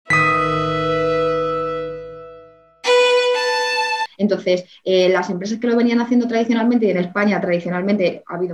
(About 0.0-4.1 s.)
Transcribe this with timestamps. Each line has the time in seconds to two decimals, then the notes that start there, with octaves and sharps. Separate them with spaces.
0.10 A1 D#3 B4 E5 D#6 B6
2.84 B4
3.34 A5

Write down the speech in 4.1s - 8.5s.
Entonces, eh, las empresas que lo venían haciendo tradicionalmente, y en España tradicionalmente ha habido